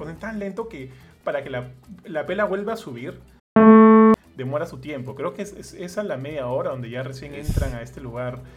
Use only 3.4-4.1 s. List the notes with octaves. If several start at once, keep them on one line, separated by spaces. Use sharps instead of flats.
A3